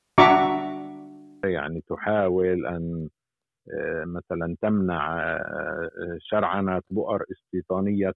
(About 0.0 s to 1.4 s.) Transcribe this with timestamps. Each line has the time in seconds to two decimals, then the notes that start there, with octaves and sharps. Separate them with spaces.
0.18 D4 F#4 E5 A#5 C#6 D6